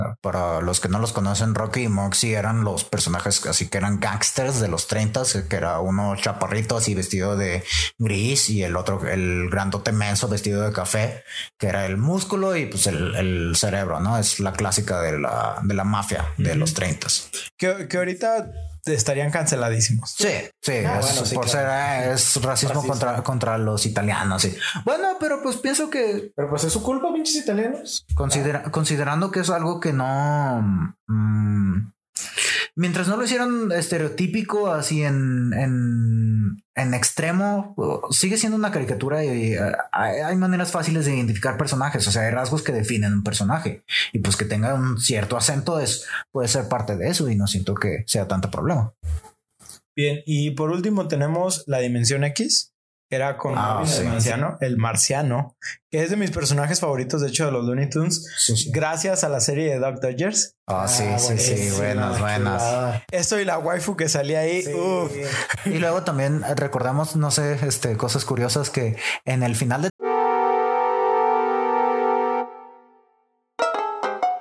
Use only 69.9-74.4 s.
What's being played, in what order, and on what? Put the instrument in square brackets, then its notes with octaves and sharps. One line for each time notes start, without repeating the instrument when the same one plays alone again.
[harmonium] B3 G4 A4 A#4
[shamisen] A#4 E5
G#4 A4
G#3 G4 C5
F#5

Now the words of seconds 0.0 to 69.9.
Para los que no los conocen, Rocky y Moxie eran los personajes así que eran gangsters de los 30, que era uno chaparrito así vestido de gris y el otro, el grandote menso vestido de café, que era el músculo y pues el, el cerebro, ¿no? Es la clásica de la, de la mafia de los 30. Que, que ahorita estarían canceladísimos. Sí, sí, Ah, es, bueno, sí, por claro. ser eh, es racismo, Racismo. Contra, contra los italianos. Sí. Bueno, pero pues pienso que pero pues es su culpa, pinches italianos. considera- considerando que es algo que no. mm, mientras no lo hicieran estereotípico así en, en, en extremo, sigue siendo una caricatura y uh, hay, maneras fáciles de identificar personajes. O sea, hay rasgos que definen un personaje y pues que tenga un cierto acento es, puede ser parte de eso y no siento que sea tanto problema. Bien, y por último tenemos la Dimensión X, era con Ah, sí. el marciano, el marciano, que es de mis personajes favoritos, de hecho, de los Looney Tunes, gracias a la serie de Duck Dodgers. Ah, sí, Ah, sí, sí, buenísima, buenas, buenas. Esto y la waifu que salía ahí. Sí. uf. Y luego también eh, recordamos, no sé, este, cosas curiosas que en el final de